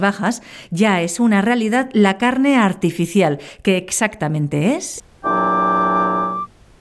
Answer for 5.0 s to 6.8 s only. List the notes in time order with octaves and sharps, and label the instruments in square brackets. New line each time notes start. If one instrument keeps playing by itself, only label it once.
[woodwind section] E2 A#2 F#3 D4 G5 D6